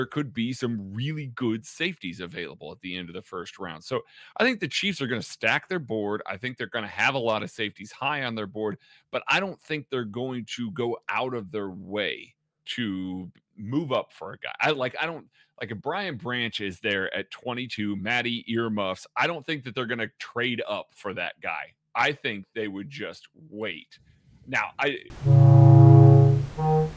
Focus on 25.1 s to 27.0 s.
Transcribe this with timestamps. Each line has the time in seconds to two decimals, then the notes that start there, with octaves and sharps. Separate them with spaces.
25.21 A2 C#3
26.56 D#3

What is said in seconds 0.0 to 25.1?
could be some really good safeties available at the end of the first round. So I think the Chiefs are going to stack their board. I think they're going to have a lot of safeties high on their board, but I don't think they're going to go out of their way to move up for a guy. I like, I don't like if Brian Branch is there at 22, Matty earmuffs. I don't think that they're going to trade up for that guy. I think they would just wait. Now, I